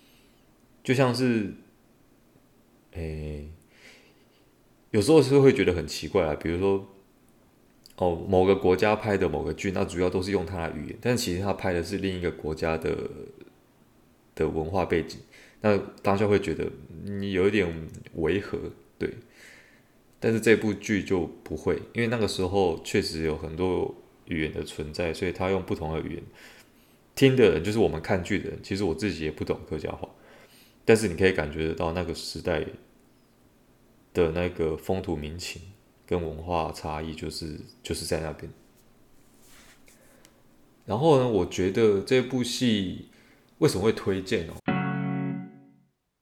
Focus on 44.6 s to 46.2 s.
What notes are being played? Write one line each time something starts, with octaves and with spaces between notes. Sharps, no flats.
C#3 F#3 A3 C#4 F#4